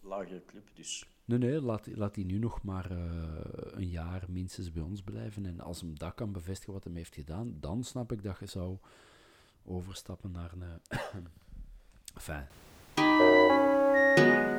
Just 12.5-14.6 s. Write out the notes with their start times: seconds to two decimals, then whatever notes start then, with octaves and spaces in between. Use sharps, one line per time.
12.97 D#4 G4 G#5 B5
13.20 F#2
13.50 C#4
13.94 A#6
14.17 F#3 G#3 B3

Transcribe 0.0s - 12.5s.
lagere club? Dus Nee, nee, laat, laat hij nu nog maar eh, een jaar minstens bij ons blijven. En als hem dat kan bevestigen wat hij heeft gedaan, dan snap ik dat je zou overstappen naar een... enfin,